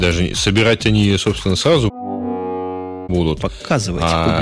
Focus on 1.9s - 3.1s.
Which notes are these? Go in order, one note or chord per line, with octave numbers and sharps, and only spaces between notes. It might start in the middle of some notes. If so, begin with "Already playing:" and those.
Already playing: B3
G2
F#2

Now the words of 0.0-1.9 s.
даже не- собирать они, собственно, сразу